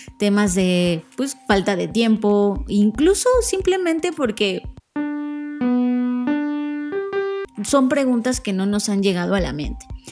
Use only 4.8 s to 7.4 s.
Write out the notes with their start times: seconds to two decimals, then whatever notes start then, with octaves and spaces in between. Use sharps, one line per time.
4.96 D4
5.61 B3
6.27 D4
6.92 G4
7.13 G4